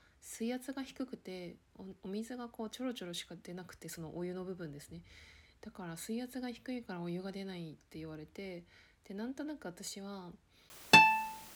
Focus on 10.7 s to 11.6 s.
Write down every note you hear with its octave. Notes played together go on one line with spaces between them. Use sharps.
A5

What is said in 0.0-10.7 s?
水圧が低くてお水がこうちょろちょろしか出なくてそのお湯の部分ですね。だから水圧が低いからお湯が出ないって言われてでなんとなく私は